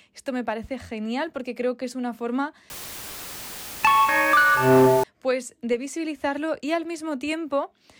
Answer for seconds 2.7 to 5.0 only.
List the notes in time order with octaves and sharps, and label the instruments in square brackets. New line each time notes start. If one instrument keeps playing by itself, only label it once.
[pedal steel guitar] A5 C#6
D#4 C#5
D6 F#6
[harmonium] C3 [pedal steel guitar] A5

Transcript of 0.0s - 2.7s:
Esto me parece genial porque creo que es una forma